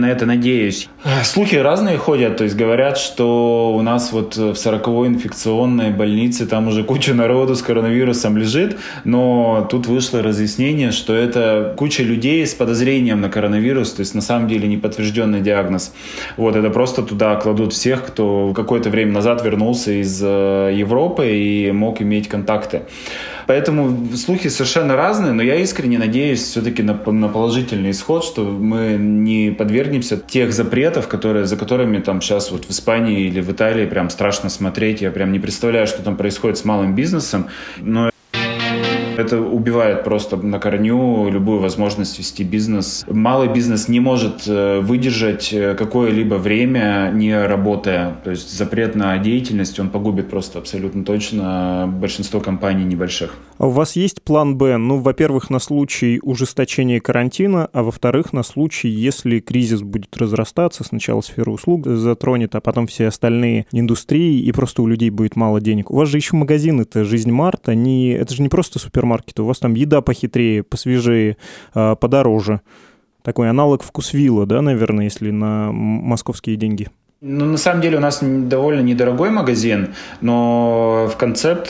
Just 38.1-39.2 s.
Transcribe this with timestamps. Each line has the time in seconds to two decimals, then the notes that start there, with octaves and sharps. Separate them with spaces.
38.34 A#2 G3
38.60 A#3
38.71 G3 A#3
38.84 C4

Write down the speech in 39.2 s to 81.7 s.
это убивает просто на корню любую возможность вести бизнес. Малый бизнес не может э, выдержать э, какое-либо время, не работая. То есть запрет на деятельность, он погубит просто абсолютно точно большинство компаний небольших. А у вас есть план план Б? Ну, во-первых, на случай ужесточения карантина, а во-вторых, на случай, если кризис будет разрастаться, сначала сфера услуг затронет, а потом все остальные индустрии, и просто у людей будет мало денег. У вас же еще магазины, это «Жизнь Март», они, это же не просто супермаркеты, у вас там еда похитрее, посвежее, а, подороже. Такой аналог вкусвилла, да, наверное, если на московские деньги. Ну, на самом деле у нас довольно недорогой магазин, но в концепт,